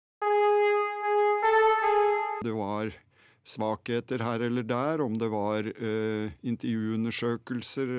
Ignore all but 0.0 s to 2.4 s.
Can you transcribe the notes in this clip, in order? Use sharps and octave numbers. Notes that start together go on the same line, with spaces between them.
G#4
G#4
A4
G#4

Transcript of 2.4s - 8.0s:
det var svakheter her eller der, om det var eh, intervjuundersøkelser